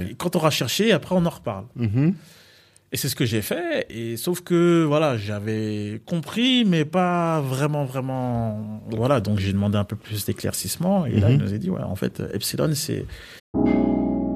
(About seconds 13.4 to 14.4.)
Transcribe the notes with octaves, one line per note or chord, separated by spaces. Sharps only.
B1 B2 G#3 C#4 E4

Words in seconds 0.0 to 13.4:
Et quand on aura cherché, après, on en reparle. Mhm. Et c'est ce que j'ai fait. Et sauf que voilà, j'avais compris, mais pas vraiment, vraiment. Voilà, donc j'ai demandé un peu plus d'éclaircissement. Et là, Mhm. il nous a dit, ouais, en fait, epsilon, c'est